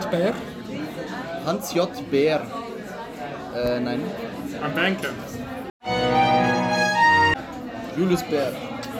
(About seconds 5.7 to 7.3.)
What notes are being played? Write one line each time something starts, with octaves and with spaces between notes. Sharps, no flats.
C2 A#2 F#3 B3 D#4 F#5
G5
G#5
G#5
F#2 D#3 F#3 A#5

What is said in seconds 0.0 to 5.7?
Bär? Hans J. Bär. Äh, nein, Ein Banker.